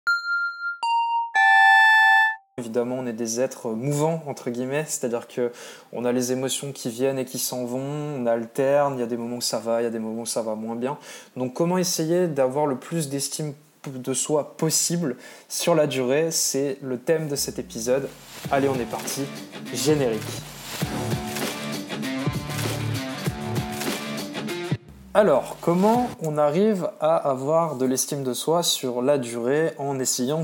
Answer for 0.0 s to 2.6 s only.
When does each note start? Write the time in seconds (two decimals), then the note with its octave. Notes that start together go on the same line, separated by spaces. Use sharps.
0.07 F6
0.83 A#5
1.36 G5 A5